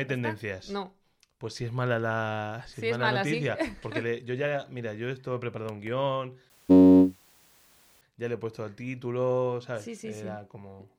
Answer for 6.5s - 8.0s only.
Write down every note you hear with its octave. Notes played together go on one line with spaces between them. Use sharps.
F#2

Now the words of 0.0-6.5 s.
hay tendencias. No. Pues si es mala la, si Sí, es es mala sí. noticia. Porque le- yo ya, mira, yo esto he preparado un guion,